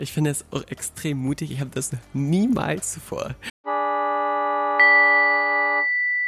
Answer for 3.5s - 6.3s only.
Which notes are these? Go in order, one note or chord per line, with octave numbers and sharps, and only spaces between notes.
D4 G#4 B5
B6